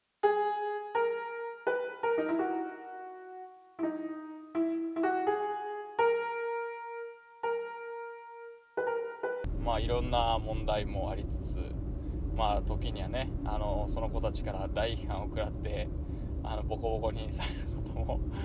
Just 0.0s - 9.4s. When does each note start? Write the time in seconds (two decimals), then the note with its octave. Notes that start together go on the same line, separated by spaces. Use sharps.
0.23 G#4
0.95 A#4
1.67 B4
2.03 A#4
2.18 D#4
2.29 E4
2.39 F#4
3.79 E4
3.83 D#4
4.55 E4
4.96 E4
5.03 F#4
5.27 G#4
5.99 A#4
7.43 A#4
8.77 B4
8.87 A#4
9.23 B4